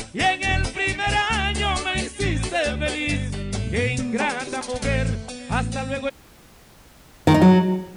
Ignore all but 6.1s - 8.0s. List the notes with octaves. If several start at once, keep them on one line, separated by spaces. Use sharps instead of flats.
D#3
D#4
F#3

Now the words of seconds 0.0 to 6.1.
y en el primer año me hiciste feliz. Qué ingrata mujer, hasta luego